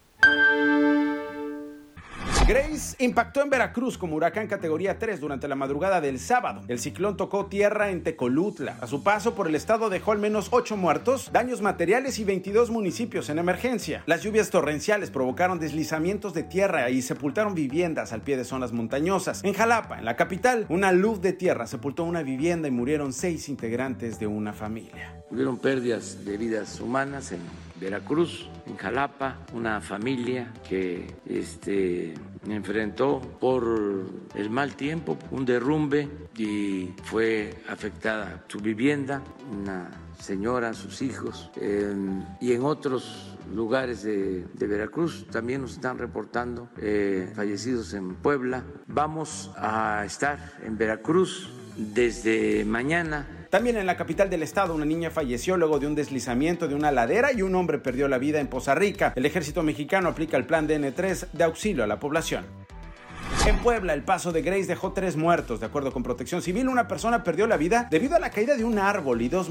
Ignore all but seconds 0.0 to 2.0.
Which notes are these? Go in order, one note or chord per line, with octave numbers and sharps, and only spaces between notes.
D4 A4 G6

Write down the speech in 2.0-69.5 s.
Grace impactó en Veracruz como huracán categoría 3 durante la madrugada del sábado. El ciclón tocó tierra en Tecolutla. A su paso por el estado dejó al menos 8 muertos, daños materiales y 22 municipios en emergencia. Las lluvias torrenciales provocaron deslizamientos de tierra y sepultaron viviendas al pie de zonas montañosas. En Jalapa, en la capital, una luz de tierra sepultó una vivienda y murieron seis integrantes de una familia. Hubieron pérdidas de vidas humanas en Veracruz, en Jalapa, una familia que este, enfrentó por el mal tiempo un derrumbe y fue afectada su vivienda, una señora, sus hijos, eh, y en otros lugares de, de, Veracruz también nos están reportando eh, fallecidos en Puebla. Vamos a estar en Veracruz desde mañana también en la capital del estado, una niña falleció luego de un deslizamiento de una ladera y un hombre perdió la vida en Poza Rica. El ejército mexicano aplica el plan DN3 de auxilio a la población. En Puebla, el paso de Grace dejó tres muertos. De acuerdo con Protección Civil, una persona perdió la vida debido a la caída de un árbol y dos